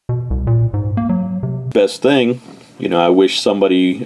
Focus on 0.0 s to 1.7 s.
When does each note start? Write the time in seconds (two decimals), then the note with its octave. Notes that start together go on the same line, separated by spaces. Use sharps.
0.09 B2
0.30 C2
0.47 A#2
0.74 G#2
0.97 A#3
1.09 F#3
1.43 C3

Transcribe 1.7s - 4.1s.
best thing, you know, I wish somebody